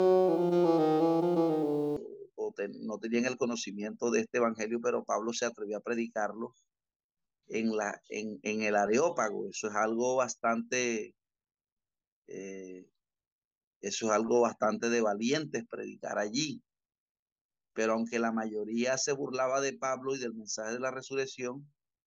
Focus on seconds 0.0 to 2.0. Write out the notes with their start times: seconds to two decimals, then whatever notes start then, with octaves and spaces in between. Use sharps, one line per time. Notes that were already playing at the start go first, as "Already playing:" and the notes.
Already playing: F#3
0.28 E3
0.36 F3
0.51 F3
0.64 E3
0.78 D#3
1.00 E3
1.22 F3
1.35 E3
1.49 D#3
1.63 D3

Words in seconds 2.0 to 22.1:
o, no tenían el conocimiento de este evangelio, pero Pablo se atrevió a predicarlo en, la, en, en el Areópago. Eso es algo bastante, eh, eso es algo bastante de valientes predicar allí. Pero aunque la mayoría se burlaba de Pablo y del mensaje de la resurrección,